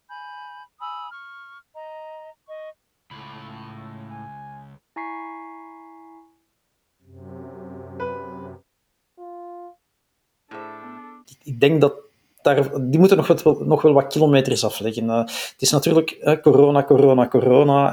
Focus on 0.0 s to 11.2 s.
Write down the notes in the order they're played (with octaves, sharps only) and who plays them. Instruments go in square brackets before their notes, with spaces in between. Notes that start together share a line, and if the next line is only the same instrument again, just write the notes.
[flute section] G#5 B5 G6
G#5 B5 D#6 E6
C#6 F6
D#5 A#5
D#5 C#6
[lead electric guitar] C#2 [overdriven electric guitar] A2 B5
[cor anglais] G#5
[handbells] E4 G#5 A#5 C#6 B6 C7
[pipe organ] F#2 C3
[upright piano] B4
[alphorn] F4
[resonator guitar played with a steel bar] A2 E5 [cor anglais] D4 [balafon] E4 G#4 C5 [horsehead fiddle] A4
[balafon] B3